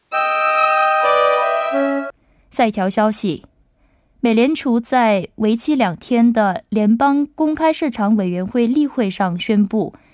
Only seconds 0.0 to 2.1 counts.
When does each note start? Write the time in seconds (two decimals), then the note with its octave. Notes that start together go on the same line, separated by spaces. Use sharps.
0.13 D#5 G5 E6
1.01 B4 D5
1.40 E5
1.73 C#4